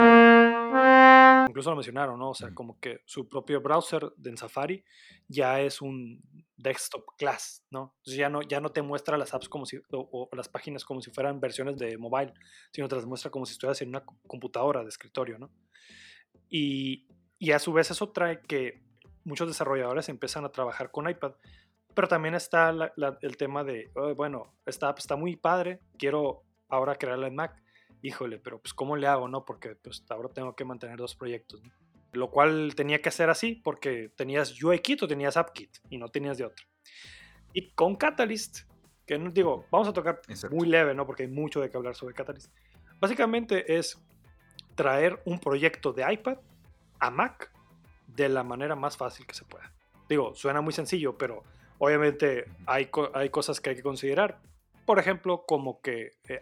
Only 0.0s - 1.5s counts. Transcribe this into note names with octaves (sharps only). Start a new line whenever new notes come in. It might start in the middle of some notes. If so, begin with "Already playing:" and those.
Already playing: A#3
C4